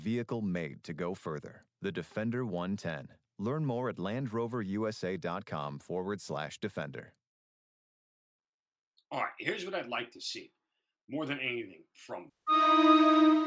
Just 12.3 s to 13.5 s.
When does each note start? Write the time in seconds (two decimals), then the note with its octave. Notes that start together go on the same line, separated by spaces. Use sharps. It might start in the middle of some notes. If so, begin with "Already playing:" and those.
12.47 D#4 E4 D#6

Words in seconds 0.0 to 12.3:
vehicle made to go further. The Defender 110. Learn more at LandRoverUSA.com forward slash Defender. All right, here's what I'd like to see more than anything from